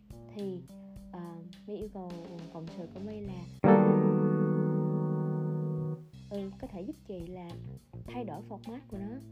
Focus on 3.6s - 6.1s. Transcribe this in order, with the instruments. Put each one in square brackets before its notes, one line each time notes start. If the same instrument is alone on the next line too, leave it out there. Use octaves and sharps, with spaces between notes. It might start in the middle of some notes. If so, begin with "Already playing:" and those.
[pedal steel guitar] D#3 F#3 B3 [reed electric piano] G3 A#3 A4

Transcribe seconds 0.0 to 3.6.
Thì ờ, uh, My yêu cầu cộng sự của My là